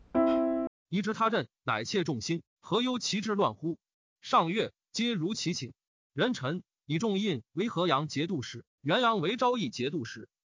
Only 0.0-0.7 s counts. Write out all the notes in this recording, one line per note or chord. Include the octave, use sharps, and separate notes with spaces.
C4 E4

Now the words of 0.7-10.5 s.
移之他阵，乃切众心，何忧其志乱乎？上月皆如其请。人臣以众印为河阳节度使，元阳为昭义节度使。